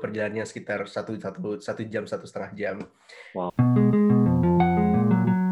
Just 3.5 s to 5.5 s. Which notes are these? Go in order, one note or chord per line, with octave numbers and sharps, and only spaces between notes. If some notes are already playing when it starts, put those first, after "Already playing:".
B2
G#3
G#3
B2
F2
F3
F2 F#5
G#3
A#2
F#3
F#3